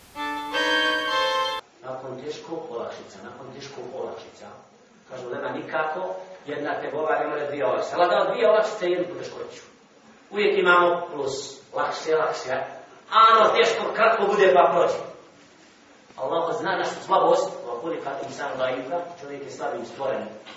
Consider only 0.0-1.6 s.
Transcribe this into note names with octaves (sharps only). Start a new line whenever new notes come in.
D4 A4
D#4 B4 C#5 G6
A4 C5 C6